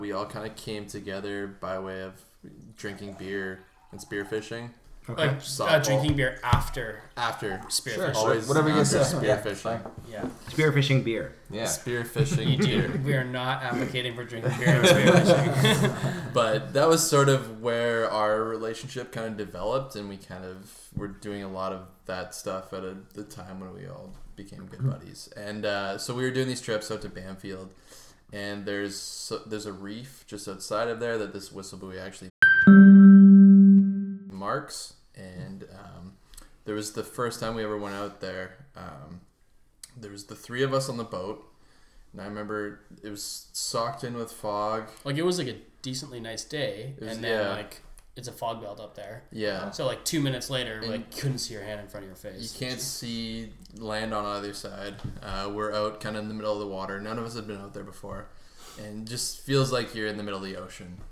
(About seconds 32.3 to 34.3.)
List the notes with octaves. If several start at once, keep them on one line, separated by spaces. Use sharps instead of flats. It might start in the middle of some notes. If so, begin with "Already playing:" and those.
G6
G3